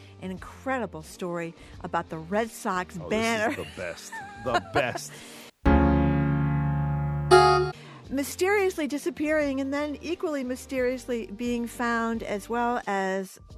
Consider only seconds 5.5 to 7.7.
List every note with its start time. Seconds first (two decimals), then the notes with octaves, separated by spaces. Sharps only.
5.66 D2 C#3 F3 C#4
7.31 F#4 G#4 F5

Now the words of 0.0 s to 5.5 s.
an incredible story about the Red Sox Oh, banner This is the best. The best.